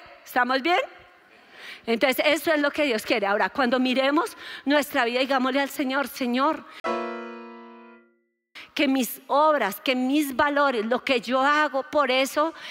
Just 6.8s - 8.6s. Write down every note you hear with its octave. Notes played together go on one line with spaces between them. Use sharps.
A#3 F4 B4 C#5 E5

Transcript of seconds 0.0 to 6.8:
¿Estamos bien? Entonces, eso es lo que Dios quiere. Ahora, cuando miremos nuestra vida, digámosle al Señor, Señor,